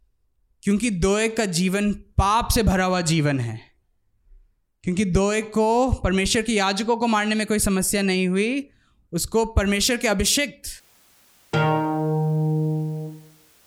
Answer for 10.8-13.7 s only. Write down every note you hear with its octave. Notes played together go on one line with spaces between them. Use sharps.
D#3 A#4